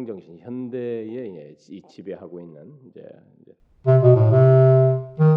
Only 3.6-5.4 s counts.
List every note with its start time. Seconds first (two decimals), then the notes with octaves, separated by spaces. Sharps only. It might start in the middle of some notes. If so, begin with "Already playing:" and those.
3.87 C3
4.02 B2
4.16 A2
4.31 C3
5.19 D#3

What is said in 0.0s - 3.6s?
정신, 현대에 지배하고 있는 이제,